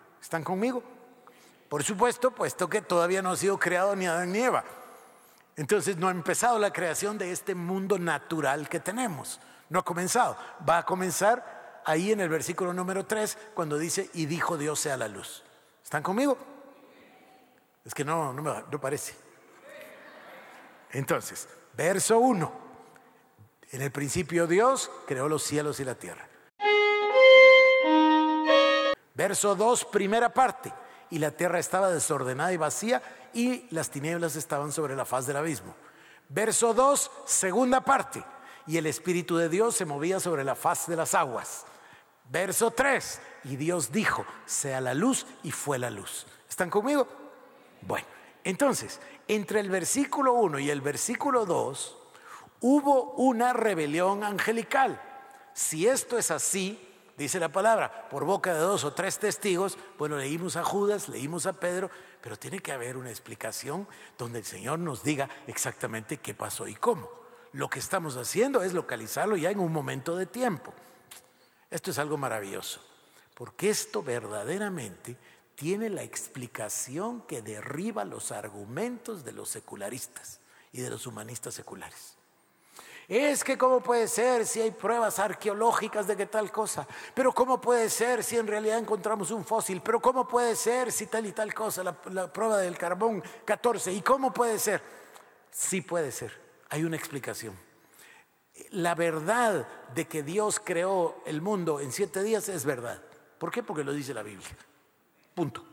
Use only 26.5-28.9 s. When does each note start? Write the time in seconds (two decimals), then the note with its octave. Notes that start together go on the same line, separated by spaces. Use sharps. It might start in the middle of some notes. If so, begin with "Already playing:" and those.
26.61 G#4
27.12 C5 C6
27.82 D#4
28.46 C#5 D#5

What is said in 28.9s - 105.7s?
Verso 2, primera parte. Y la tierra estaba desordenada y vacía y las tinieblas estaban sobre la faz del abismo. Verso 2, segunda parte. Y el Espíritu de Dios se movía sobre la faz de las aguas. Verso 3. Y Dios dijo, sea la luz y fue la luz. ¿Están conmigo? Bueno, entonces, entre el versículo 1 y el versículo 2 hubo una rebelión angelical. Si esto es así, dice la palabra, por boca de dos o tres testigos, bueno, leímos a Judas, leímos a Pedro, pero tiene que haber una explicación donde el Señor nos diga exactamente qué pasó y cómo. Lo que estamos haciendo es localizarlo ya en un momento de tiempo. Esto es algo maravilloso, porque esto verdaderamente tiene la explicación que derriba los argumentos de los secularistas y de los humanistas seculares. Es que cómo puede ser si hay pruebas arqueológicas de que tal cosa, pero cómo puede ser si en realidad encontramos un fósil, pero cómo puede ser si tal y tal cosa, la, la prueba del carbón 14, y cómo puede ser. Sí puede ser, hay una explicación la verdad de que Dios creó el mundo en siete días es verdad. ¿Por qué? Porque lo dice la Biblia. Punto.